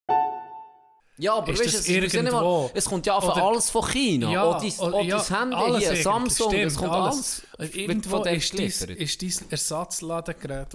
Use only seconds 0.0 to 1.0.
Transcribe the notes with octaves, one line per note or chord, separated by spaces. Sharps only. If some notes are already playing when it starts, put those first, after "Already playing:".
F#5 A5